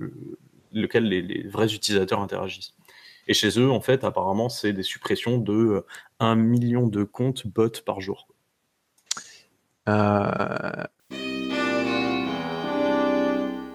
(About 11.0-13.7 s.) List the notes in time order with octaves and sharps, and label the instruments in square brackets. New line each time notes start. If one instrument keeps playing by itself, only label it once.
[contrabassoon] C2 [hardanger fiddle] D#5
[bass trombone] A#2 [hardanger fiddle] D4 D5
[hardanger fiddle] F4 F#4
[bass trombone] E2 [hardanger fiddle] G#3 G5
[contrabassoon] C2 [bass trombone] D4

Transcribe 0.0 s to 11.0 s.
lequel les, les, vrais utilisateurs interagissent. Et chez eux, en fait, apparemment, c'est des suppressions de 1 million de comptes bots par jour. Euh,